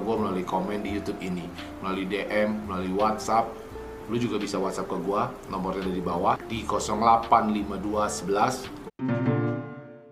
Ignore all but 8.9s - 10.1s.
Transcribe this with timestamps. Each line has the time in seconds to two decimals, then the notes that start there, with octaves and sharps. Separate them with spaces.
8.99 C3
9.09 A#2
9.17 C3
9.25 A#2 D3